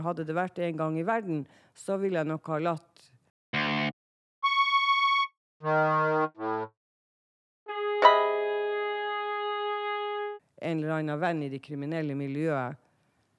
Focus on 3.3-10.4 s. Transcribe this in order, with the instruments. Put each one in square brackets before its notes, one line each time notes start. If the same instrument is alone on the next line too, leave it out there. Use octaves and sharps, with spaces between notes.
[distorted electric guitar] D2
[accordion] C#6
D#3
A2
[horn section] G#4
[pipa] C3 D#5 B5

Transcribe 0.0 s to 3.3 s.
Hadde det vært en gang i verden, så ville jeg nok ha latt